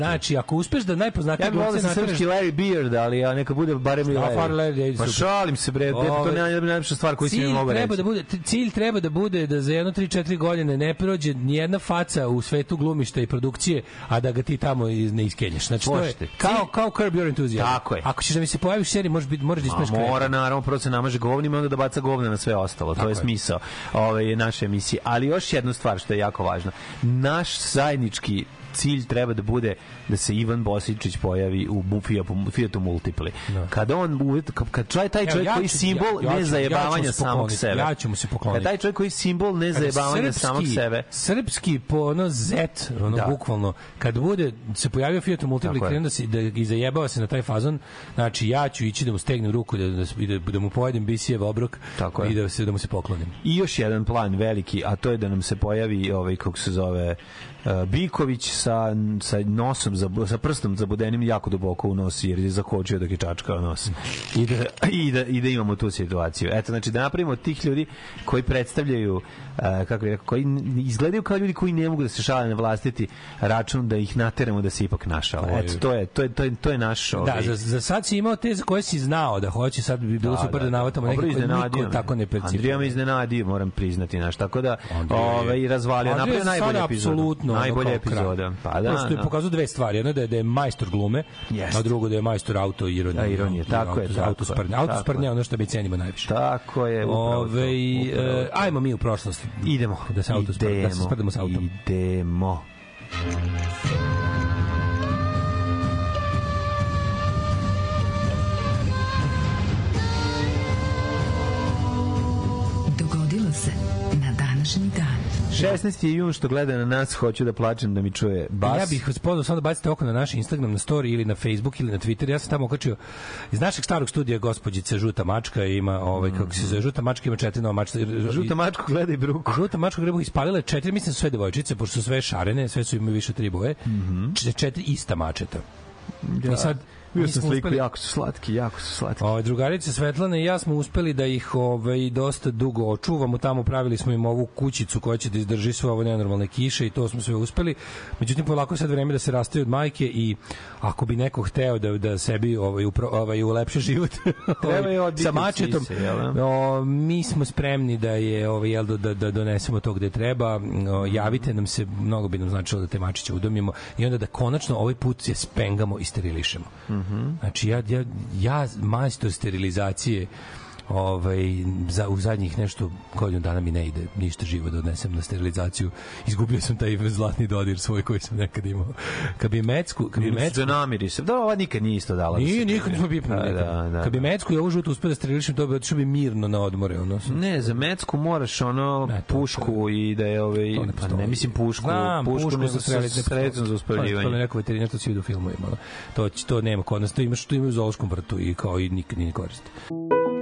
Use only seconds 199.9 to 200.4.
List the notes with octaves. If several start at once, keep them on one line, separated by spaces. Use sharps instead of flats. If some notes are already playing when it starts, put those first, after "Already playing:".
Already playing: E3
B4
B3